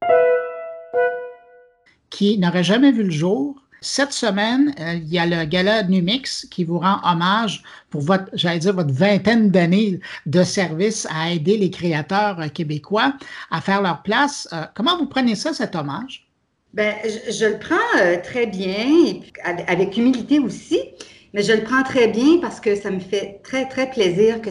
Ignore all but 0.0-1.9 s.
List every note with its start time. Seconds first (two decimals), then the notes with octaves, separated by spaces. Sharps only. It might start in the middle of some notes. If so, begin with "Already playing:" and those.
0.02 F5
0.09 B4 E5
0.94 B4 F5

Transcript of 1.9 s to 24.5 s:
qui n'auraient jamais vu le jour cette semaine, euh, il y a le gala Numix qui vous rend hommage pour votre, j'allais dire, votre vingtaine d'années de service à aider les créateurs euh, québécois à faire leur place. Euh, comment vous prenez ça, cet hommage? Ben, je, le prends très bien, et avec humilité aussi, mais je le prends très bien parce que ça me fait très, très plaisir que